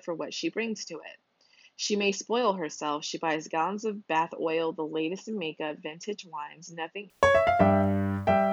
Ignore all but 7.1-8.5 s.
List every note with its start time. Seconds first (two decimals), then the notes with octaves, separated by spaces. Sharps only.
7.23 C#5
7.35 E5
7.47 F5
7.59 G2 G3 E5 G5
8.27 G3 E5 G5